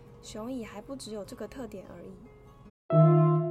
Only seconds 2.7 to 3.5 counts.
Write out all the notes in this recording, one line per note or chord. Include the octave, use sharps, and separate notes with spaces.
D#3 F4 E5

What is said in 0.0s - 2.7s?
雄蚁还不只有这个特点而已，